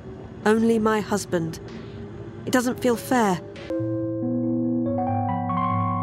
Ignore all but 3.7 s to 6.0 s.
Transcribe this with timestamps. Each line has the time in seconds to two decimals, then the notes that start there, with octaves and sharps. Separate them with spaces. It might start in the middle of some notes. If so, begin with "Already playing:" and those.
Already playing: E4 C5
3.79 A#2
4.00 A#2
4.22 B3
4.43 E4
4.64 B3
4.86 G#2 C#5
4.98 F#5
5.07 G#2 G5
5.29 F3 B5
5.49 F3 C#6
5.57 C6
5.64 C#6
5.71 G#2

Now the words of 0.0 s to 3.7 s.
Only my husband. It doesn't feel fair.